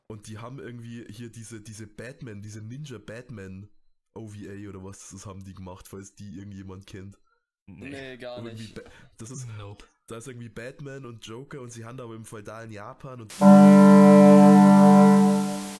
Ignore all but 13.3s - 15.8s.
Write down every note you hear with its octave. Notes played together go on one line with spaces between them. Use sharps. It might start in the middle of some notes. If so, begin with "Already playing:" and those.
D3 G3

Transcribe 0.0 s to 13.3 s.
Und die haben irgendwie hier diese, diese Batman, diese Ninja Batman OVA oder was das haben die gemacht, falls die irgendjemand kennt. Nee, gar Irgendwie nicht. Ba- das ist, Nope. da ist irgendwie Batman und Joker und sie haben da aber im feudalen Japan und